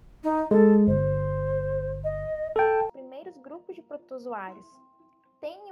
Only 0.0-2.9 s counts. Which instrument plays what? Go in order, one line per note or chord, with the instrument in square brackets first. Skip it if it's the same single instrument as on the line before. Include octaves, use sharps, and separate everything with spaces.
[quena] D#4
[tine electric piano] G#3 [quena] A4
[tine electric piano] G1 [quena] C5
[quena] D#5
[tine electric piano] A4 G5 [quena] A5